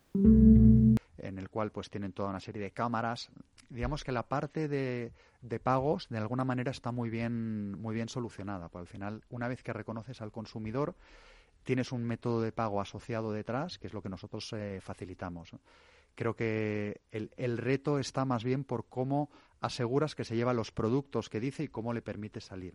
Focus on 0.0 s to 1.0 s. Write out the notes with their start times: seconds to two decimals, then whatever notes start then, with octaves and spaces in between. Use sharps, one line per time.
0.15 G3
0.25 C2 A3
0.55 B2